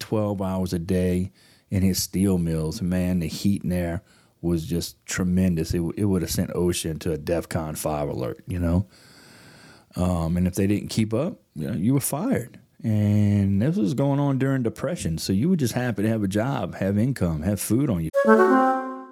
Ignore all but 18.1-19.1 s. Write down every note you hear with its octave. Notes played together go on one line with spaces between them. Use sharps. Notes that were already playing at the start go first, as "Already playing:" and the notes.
C#5
A3
F#4
C4